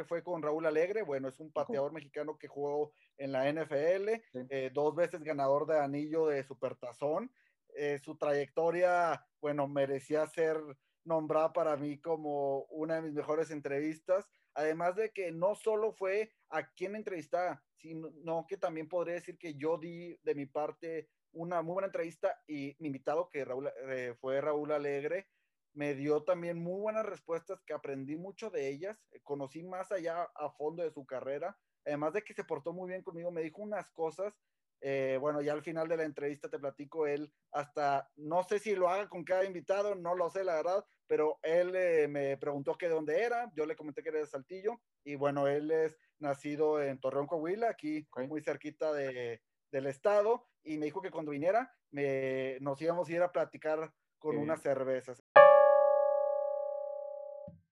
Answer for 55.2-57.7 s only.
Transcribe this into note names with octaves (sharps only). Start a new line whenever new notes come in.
C#5 D5 G#5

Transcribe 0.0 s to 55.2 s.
fue con Raúl Alegre. Bueno, es un pateador mexicano que jugó en la NFL, eh, dos veces ganador de anillo de Supertazón. Eh, su trayectoria, bueno, merecía ser nombrada para mí como una de mis mejores entrevistas. Además de que no solo fue a quien entrevistaba, sino que también podría decir que yo di de mi parte una muy buena entrevista y mi invitado, que eh, fue Raúl Alegre, me dio también muy buenas respuestas que aprendí mucho de ellas, eh, conocí más allá a fondo de su carrera, además de que se portó muy bien conmigo, me dijo unas cosas, eh, bueno, ya al final de la entrevista te platico él, hasta no sé si lo haga con cada invitado, no lo sé la verdad, pero él me preguntó que de dónde era, yo le comenté que era de Saltillo, y bueno, él es nacido en Torreón, Coahuila, aquí muy cerquita de, del estado, y me dijo que cuando viniera me, nos íbamos a ir a platicar con unas cervezas.